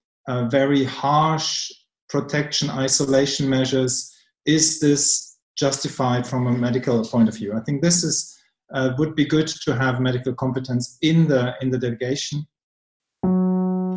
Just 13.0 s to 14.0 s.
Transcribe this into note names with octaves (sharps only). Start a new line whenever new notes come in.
F#3